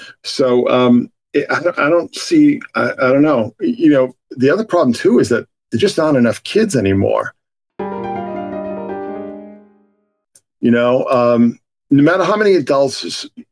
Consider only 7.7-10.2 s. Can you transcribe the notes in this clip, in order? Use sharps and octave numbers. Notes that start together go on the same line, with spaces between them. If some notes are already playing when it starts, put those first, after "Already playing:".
G3 G#4
A#4
A#2
G5
G3 F5
D#5
D4 F5
G3 D#5
D#5
G3
A#4
D4 G4
G#3
G#4